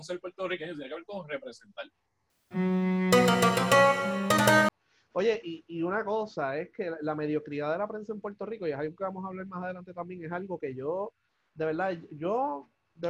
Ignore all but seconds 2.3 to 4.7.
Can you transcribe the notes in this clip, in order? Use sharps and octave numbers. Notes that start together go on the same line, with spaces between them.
F#3
B3
A#3
A#3
C4
C#4
G3
G#3 D#4
D4
D#4